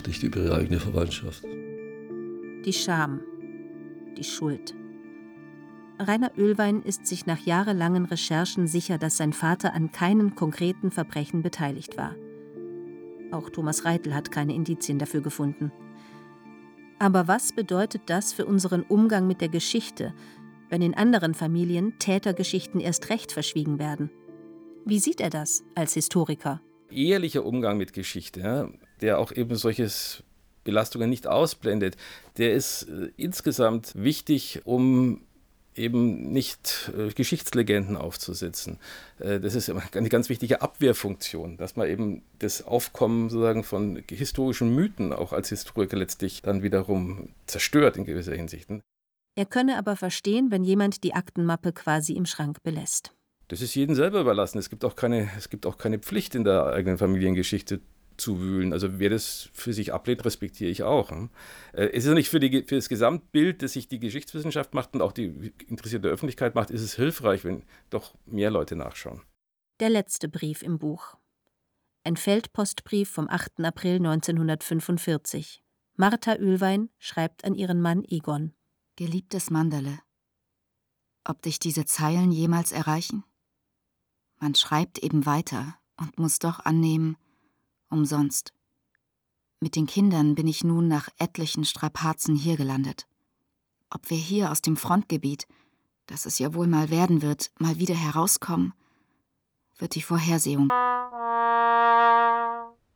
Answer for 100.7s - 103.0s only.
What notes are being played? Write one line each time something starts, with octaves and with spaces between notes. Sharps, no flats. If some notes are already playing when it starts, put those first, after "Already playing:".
Already playing: B3
A#3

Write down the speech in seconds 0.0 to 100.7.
nicht über ihre eigene Verwandtschaft. Die Scham, die Schuld. Rainer Ölwein ist sich nach jahrelangen Recherchen sicher, dass sein Vater an keinen konkreten Verbrechen beteiligt war. Auch Thomas Reitel hat keine Indizien dafür gefunden. Aber was bedeutet das für unseren Umgang mit der Geschichte, wenn in anderen Familien Tätergeschichten erst recht verschwiegen werden? Wie sieht er das als Historiker? Ehrlicher Umgang mit Geschichte, der auch eben solches Belastungen nicht ausblendet, der ist äh, insgesamt wichtig, um eben nicht äh, Geschichtslegenden aufzusetzen. Äh, das ist eine ganz wichtige Abwehrfunktion, dass man eben das Aufkommen sozusagen von historischen Mythen auch als Historiker letztlich dann wiederum zerstört in gewisser Hinsicht. Er könne aber verstehen, wenn jemand die Aktenmappe quasi im Schrank belässt. Das ist jedem selber überlassen. Es gibt auch keine, es gibt auch keine Pflicht in der eigenen Familiengeschichte zu wühlen. Also wer das für sich ablehnt, respektiere ich auch. Hm? Äh, es ist ja nicht für, die, für das Gesamtbild, das sich die Geschichtswissenschaft macht und auch die interessierte Öffentlichkeit macht, ist es hilfreich, wenn doch mehr Leute nachschauen. Der letzte Brief im Buch. Ein Feldpostbrief vom 8. April 1945. Martha Ölwein schreibt an ihren Mann Egon. Geliebtes Mandele, ob dich diese Zeilen jemals erreichen? Man schreibt eben weiter und muss doch annehmen, umsonst. Mit den Kindern bin ich nun nach etlichen Strapazen hier gelandet. Ob wir hier aus dem Frontgebiet, das es ja wohl mal werden wird, mal wieder herauskommen, wird die Vorhersehung